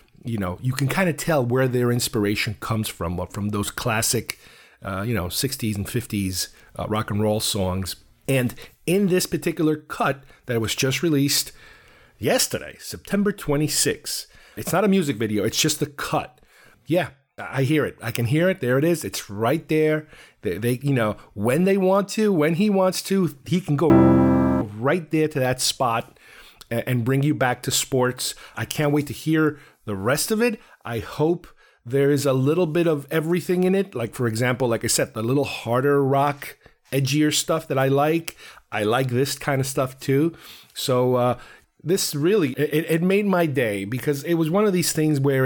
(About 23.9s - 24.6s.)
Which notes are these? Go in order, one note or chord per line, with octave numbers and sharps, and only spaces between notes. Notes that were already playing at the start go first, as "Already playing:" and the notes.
Already playing: F2 C3 G3 E4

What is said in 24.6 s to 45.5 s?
right there to that spot and, and bring you back to sports. I can't wait to hear the rest of it. I hope there's a little bit of everything in it. Like, for example, like I said, the little harder rock, edgier stuff that I like. I like this kind of stuff too. So, uh, this really, it, it made my day because it was one of these things where